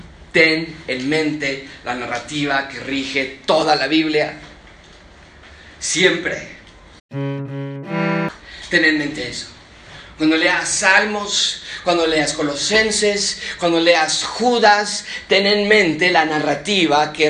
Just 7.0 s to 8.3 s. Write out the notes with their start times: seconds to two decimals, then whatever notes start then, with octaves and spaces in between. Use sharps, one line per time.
7.12 C#3
7.49 C#3
7.87 E3 G3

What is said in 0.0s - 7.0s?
ten en mente la narrativa que rige toda la Biblia. Siempre